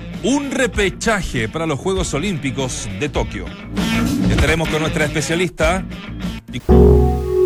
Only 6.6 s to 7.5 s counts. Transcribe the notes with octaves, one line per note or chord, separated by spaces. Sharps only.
C#2 C3 F3 A#3 F#4 G#4